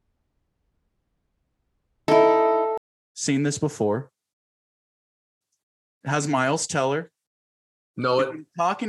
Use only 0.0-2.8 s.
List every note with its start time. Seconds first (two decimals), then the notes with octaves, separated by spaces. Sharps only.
2.08 D#4 E4 A4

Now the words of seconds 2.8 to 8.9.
seen this before. It has Miles Teller. No, it, talking